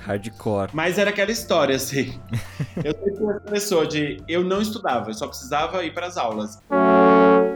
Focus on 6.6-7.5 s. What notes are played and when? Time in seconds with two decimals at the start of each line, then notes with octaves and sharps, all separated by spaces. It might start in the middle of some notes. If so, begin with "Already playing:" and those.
6.72 F#3 A3 C#4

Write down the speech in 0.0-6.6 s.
Hardcore. Mas era aquela história, assim. eu sempre fui essa pessoa de. Eu não estudava, eu só precisava ir para as aulas.